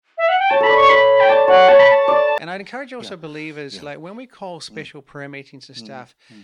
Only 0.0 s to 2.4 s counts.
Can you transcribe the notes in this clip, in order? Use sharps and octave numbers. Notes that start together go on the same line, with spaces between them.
E5
F#5
G5
C#5 A5
A4 B5
D5
C#5 C#6
B4 B5
G5
D5 A5
C#5 F#5
C#5 A5
B5
A5
D5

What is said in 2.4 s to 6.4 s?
And I'd encourage also believers, Yeah. Mm. like when we call special prayer meetings and stuff,